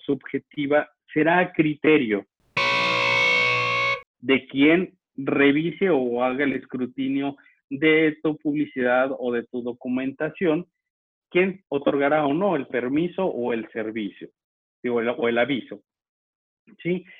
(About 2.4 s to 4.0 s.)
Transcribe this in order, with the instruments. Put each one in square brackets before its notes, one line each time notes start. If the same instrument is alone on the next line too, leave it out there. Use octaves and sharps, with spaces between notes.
[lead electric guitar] B4 C#5